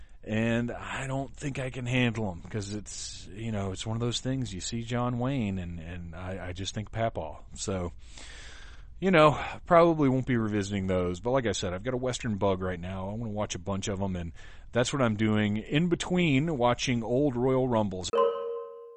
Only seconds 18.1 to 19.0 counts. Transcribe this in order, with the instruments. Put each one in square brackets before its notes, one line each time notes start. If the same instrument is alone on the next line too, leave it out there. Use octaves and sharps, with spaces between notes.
[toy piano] A#4 C#5 C6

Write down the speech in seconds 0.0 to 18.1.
And I don't think I can handle them because it's, you know, it's one of those things you see John Wayne and, and I, I just think Papa. So, you know, probably won't be revisiting those. But like I said, I've got a Western bug right now. I want to watch a bunch of them, and that's what I'm doing in between watching old Royal Rumbles.